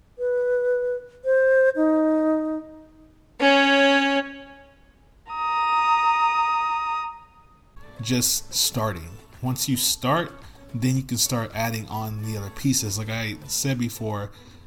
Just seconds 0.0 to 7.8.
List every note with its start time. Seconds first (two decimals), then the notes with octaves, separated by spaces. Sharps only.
0.19 B4
1.25 C5
1.76 D#4
3.41 C#4 C#5
5.32 A#5 D#6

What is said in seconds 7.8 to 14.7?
just starting. Once you start, then you can start adding on the other pieces. Like I said before,